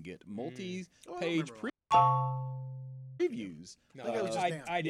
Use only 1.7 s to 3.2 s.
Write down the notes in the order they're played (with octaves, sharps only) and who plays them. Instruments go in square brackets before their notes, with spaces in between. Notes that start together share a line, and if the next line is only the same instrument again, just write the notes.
[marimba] C3 F5 A5 C#6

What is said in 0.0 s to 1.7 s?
get multi-page Oh, I remember one, yeah.